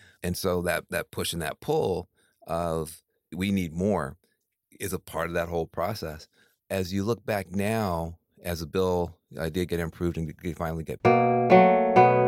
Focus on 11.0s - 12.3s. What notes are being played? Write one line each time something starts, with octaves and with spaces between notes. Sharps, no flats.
B2 A#3
F#3 A3
B2 B3